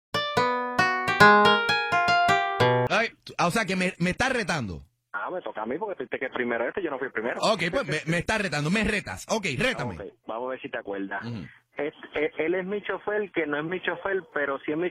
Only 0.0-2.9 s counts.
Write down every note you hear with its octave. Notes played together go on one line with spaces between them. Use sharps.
D5
B3
F#4
G4
G#3
A#4
G#5
F4
F5
G4
B2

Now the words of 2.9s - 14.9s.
Ay, ah, o sea, que me, me está retando. Ah, me toca a mí porque fuiste que primero este, yo no fui el primero. Ok, pues me, me está retando, me retas. Ok, rétame. Ok, vamos a ver si te acuerdas. Es- eh, él es mi chofer, que no es mi chofer, pero sí es mi